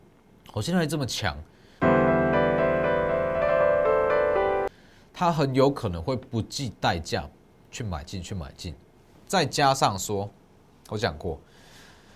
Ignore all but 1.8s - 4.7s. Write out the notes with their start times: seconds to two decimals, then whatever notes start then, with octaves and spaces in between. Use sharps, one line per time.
1.82 E2 D3 G3 B3 C5 E5
2.07 C5 E5
2.33 B4 D5
2.58 C5 E5
2.84 B4 D5
3.09 C5 E5
3.35 E5
3.42 D5
3.48 C5 E5
3.60 B4 D5
3.85 A4 C5
4.10 B4 D5
4.35 G4 B4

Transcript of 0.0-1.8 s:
我现在这么强，